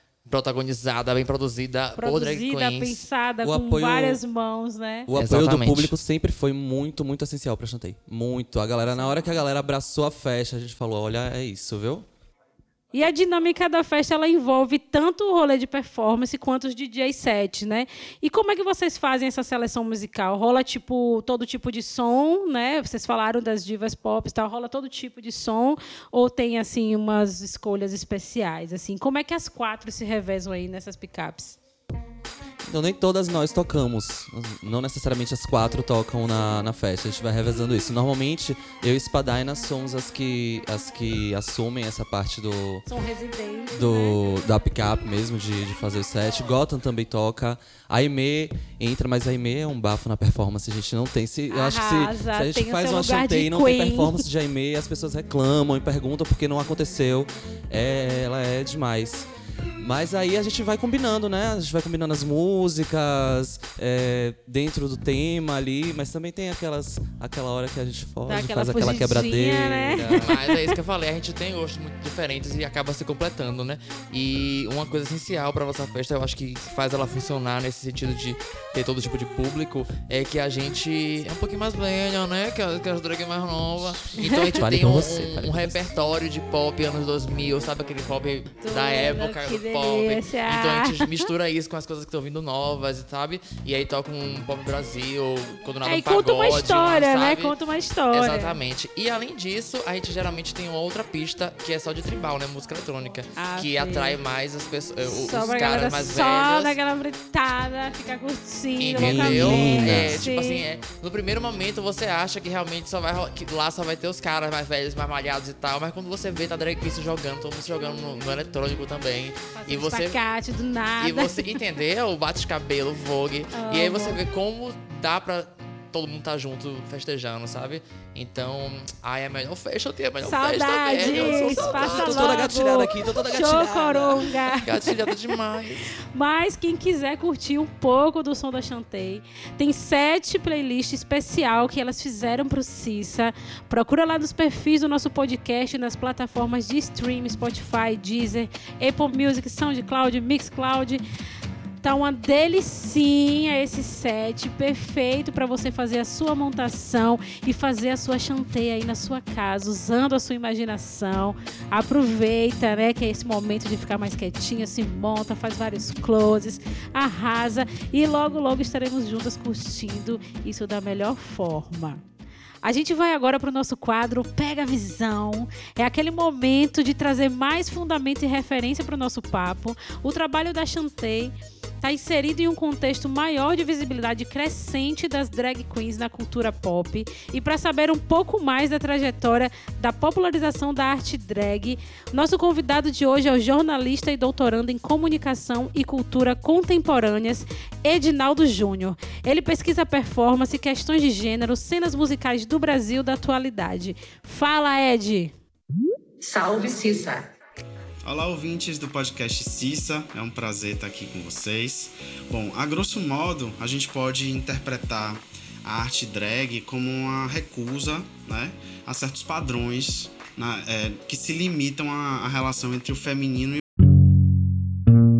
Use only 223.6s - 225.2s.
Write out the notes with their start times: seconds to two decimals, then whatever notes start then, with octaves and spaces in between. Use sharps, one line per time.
223.79 F#2 C#3
224.87 A#2